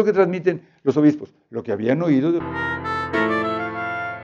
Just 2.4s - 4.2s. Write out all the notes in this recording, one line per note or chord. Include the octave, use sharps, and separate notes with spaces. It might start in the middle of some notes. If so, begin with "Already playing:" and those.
Already playing: F1 F2 C3 E3
A#4
A4
A2 F3 A3 E4 A4 A#4
D5
E5
F5
F5